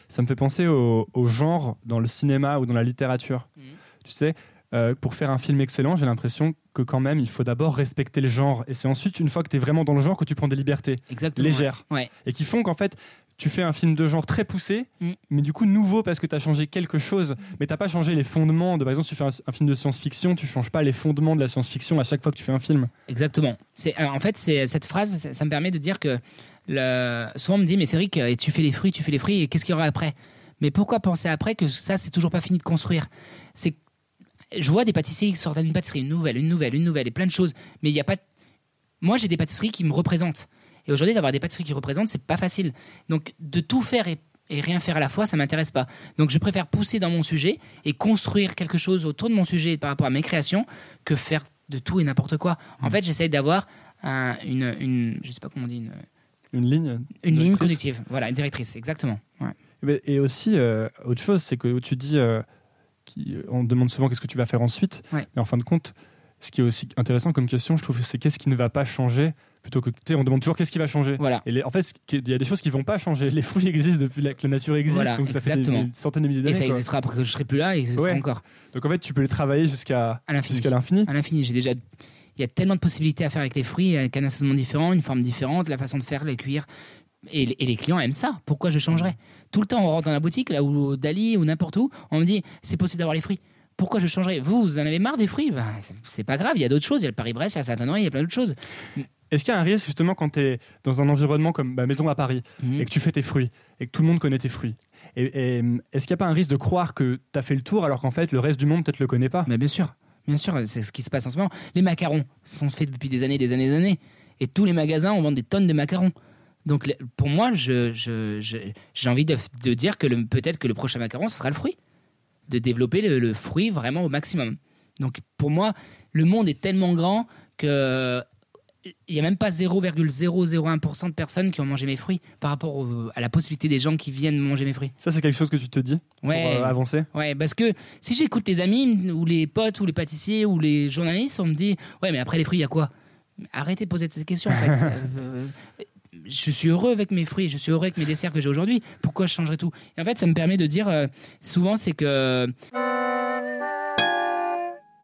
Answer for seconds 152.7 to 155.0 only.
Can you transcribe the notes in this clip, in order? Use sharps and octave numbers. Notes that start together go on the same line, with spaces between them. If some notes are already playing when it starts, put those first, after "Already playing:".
B3 C4 D5 F#5
D4 G4
F4 G#5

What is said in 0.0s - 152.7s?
Ça me fait penser au, genre dans le cinéma ou dans la littérature. Mhm. Tu sais, euh, pour faire un film excellent, j'ai l'impression que quand même, il faut d'abord respecter le genre. Et c'est ensuite, une fois que tu es vraiment dans le genre, que tu prends des libertés légères. Ouais. Et qui font qu'en fait, tu fais un film de genre très poussé, mm. mais du coup nouveau parce que tu as changé quelque chose, mais t'as pas changé les fondements. De, par exemple, si tu fais un, film de science-fiction, tu changes pas les fondements de la science-fiction à chaque fois que tu fais un film. Exactement. C'est, euh, en fait, c'est, cette phrase, ça, me permet de dire que le, souvent on me dit, mais c'est vrai que tu fais les fruits, tu fais les fruits, et qu'est-ce qu'il y aura après? Mais pourquoi penser après que ça, c'est toujours pas fini de construire? C'est je vois des pâtissiers qui sortent d'une pâtisserie, une nouvelle, une nouvelle, une nouvelle, et plein de choses. Mais il n'y a pas. Moi, j'ai des pâtisseries qui me représentent. Et aujourd'hui, d'avoir des pâtisseries qui représentent, c'est pas facile. Donc, de tout faire et, rien faire à la fois, ça m'intéresse pas. Donc, je préfère pousser dans mon sujet et construire quelque chose autour de mon sujet par rapport à mes créations que faire de tout et n'importe quoi. En fait, j'essaye d'avoir une, une, je sais pas comment on dit, une, une ligne, une ligne conductive. Voilà, une directrice, exactement. Et aussi, euh, autre chose, c'est que tu dis. Euh, on demande souvent qu'est-ce que tu vas faire ensuite. Mais en fin de compte, ce qui est aussi intéressant comme question, je trouve, c'est qu'est-ce qui ne va pas changer plutôt que on demande toujours qu'est-ce qui va changer. Voilà. Et en fait, il y a des choses qui vont pas changer. Les fruits existent depuis que la nature existe, donc ça fait des, centaines de milliers d'années. Et ça existera après que je serai plus là, et ça existera encore. Donc en fait, tu peux les travailler jusqu'à jusqu'à l'infini. À l'infini. J'ai déjà il y a tellement de possibilités à faire avec les fruits, avec un assaisonnement différent, une forme différente, la façon de faire, les cuire. Et, les clients aiment ça. Pourquoi je changerais Tout le temps, on rentre dans la boutique, là, ou Dali, ou n'importe où, on me dit c'est possible d'avoir les fruits pourquoi je changerais Vous, vous en avez marre des fruits ben, C'est pas grave, il y a d'autres choses. Il y a le Paris-Brest, il y a Saint-Honoré, il y a plein d'autres choses. Est-ce qu'il y a un risque justement quand tu es dans un environnement comme, bah, mettons à Paris, mhm. et que tu fais tes fruits, et que tout le monde connaît tes fruits et, Est-ce qu'il n'y a pas un risque de croire que tu as fait le tour alors qu'en fait le reste du monde peut-être le connaît pas? Mais Bien sûr, bien sûr, c'est ce qui se passe en ce moment. Les macarons sont faits depuis des années, des années, des années. Et tous les magasins, on vend des tonnes de macarons. Donc pour moi, j'ai je, envie de, de, dire que peut-être que le prochain macaron, ce sera le fruit de développer le, fruit vraiment au maximum. Donc pour moi, le monde est tellement grand que il n'y a même pas 0,001% de personnes qui ont mangé mes fruits par rapport à la possibilité des gens qui viennent manger mes fruits. Ça, c'est quelque chose que tu te dis pour euh, avancer? Ouais, parce que si j'écoute les amis ou les potes ou les pâtissiers ou les journalistes, on me dit Ouais, mais après les fruits, il y a quoi? Arrêtez de poser cette question en fait. Euh, je suis heureux avec mes fruits, je suis heureux avec mes desserts que j'ai aujourd'hui. Pourquoi je changerais tout? Et en fait, ça me permet de dire, euh, souvent, c'est que